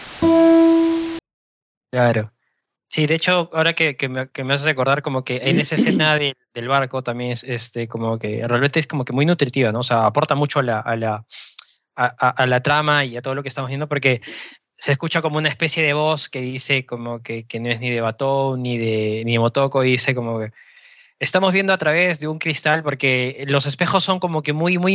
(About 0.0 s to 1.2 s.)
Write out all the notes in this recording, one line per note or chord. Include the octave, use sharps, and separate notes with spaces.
E4